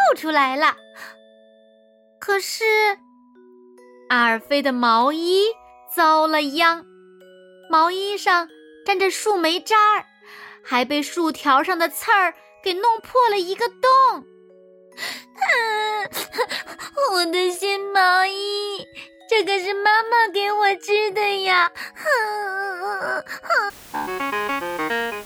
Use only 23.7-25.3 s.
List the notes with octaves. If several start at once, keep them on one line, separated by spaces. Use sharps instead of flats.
D2
F#3
C#4
G#3
C#4
F3
D#3
A#3
G#3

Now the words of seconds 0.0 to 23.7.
出来了。可是，阿尔菲的毛衣遭了殃，毛衣上沾着树莓渣儿，还被树条上的刺儿。给弄破了一个洞，我的新毛衣，这可是妈妈给我织的呀！